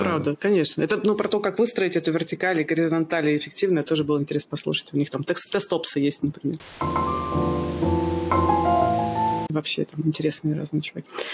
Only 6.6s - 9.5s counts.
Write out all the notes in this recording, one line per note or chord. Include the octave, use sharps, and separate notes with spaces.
E2 D3 F3 C6
C6
D6
E2 D3 F3
F2 E3
F2 E3 C6
G#5
F5
E5
A2 E3 F5
G#5
A5
E3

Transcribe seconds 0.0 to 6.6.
Это правда, конечно. Это ну, про то, как выстроить эту вертикаль и горизонталь эффективно, тоже было интересно послушать. У них там тест- тестопсы есть, например.